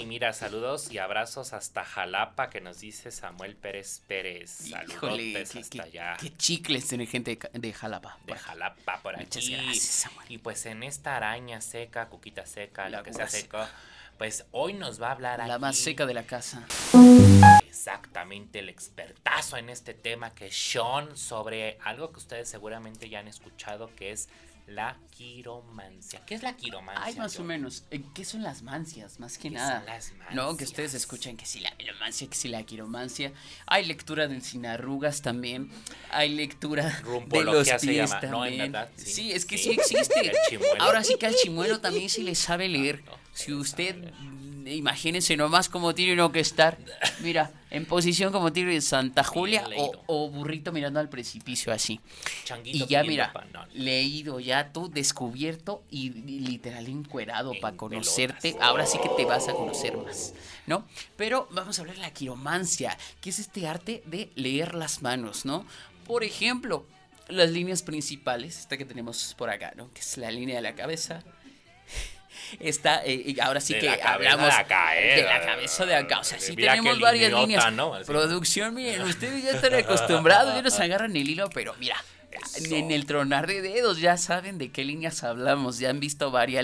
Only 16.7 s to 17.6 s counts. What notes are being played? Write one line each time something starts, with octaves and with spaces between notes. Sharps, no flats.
B3
G2
G#5